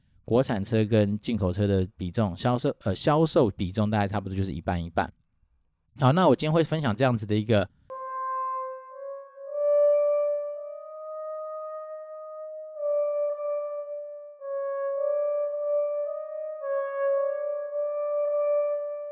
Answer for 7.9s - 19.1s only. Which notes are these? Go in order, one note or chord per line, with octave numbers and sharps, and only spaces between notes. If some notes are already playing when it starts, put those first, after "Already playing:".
Already playing: C5
C#5
D5
D#5
D5
D5
C#5
D5
D5
D#5
C#5
D5
D5
D5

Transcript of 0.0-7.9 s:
国产车跟进口车的比重销售呃销售比重大概差不多就是一半一半。好，那我今天会分享这样子的一个